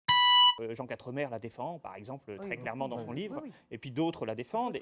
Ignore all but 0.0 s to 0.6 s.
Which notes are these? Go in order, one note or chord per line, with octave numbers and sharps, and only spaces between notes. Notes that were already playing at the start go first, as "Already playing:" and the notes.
B5